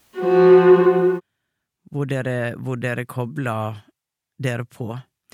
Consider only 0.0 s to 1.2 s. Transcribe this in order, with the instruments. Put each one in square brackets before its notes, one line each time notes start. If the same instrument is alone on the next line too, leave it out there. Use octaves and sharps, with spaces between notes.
[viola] F3 F#4